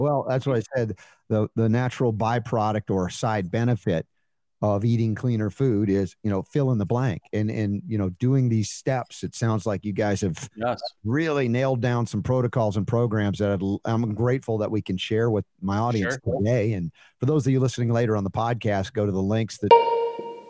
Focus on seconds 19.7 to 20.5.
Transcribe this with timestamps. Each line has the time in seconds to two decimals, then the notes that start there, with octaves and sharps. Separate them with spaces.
19.71 A#4